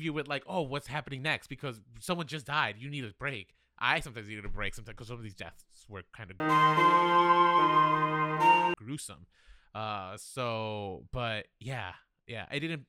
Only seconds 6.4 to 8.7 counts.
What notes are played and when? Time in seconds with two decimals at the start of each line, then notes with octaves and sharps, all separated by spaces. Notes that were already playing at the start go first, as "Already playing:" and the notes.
Already playing: D#3
6.50 C6
6.77 F3 C6
7.58 D#3
8.41 F3 A#5